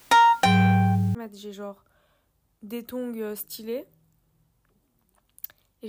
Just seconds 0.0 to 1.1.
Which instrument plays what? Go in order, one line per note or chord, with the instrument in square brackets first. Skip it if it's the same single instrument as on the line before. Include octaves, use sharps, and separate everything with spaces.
[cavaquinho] A#5 [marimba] F6
[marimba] G#2 F#3 [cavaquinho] G5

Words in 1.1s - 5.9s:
mettre. J'ai genre des tongs euh, stylés. Et